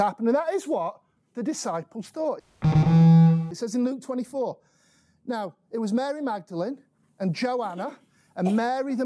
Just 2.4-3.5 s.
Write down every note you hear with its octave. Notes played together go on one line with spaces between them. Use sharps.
D#3
D#3
E3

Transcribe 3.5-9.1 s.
It says in Luke 24. Now, it was Mary Magdalene and Joanna and Mary, the